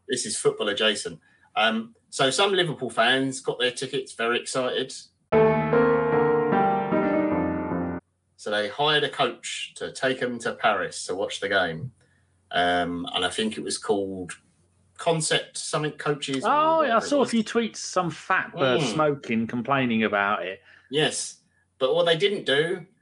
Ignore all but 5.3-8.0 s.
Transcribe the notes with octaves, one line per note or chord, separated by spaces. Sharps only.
D#2 A3 A4
A#3 C4 A#4
D3 A#3 A#4
G3 A3 G4
G3 D#4
D4
D#4
F2
F2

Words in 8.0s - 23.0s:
So they hired a coach to take them to Paris to watch the game, um, and I think it was called Concept something coaches. Oh, yeah, I saw a few tweets, some fat bird Mm. smoking, complaining about it. Yes, but what they didn't do,